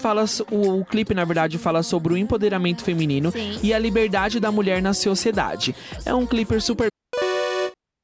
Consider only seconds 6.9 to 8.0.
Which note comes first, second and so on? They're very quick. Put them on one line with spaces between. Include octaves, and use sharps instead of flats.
B4 D5 F#4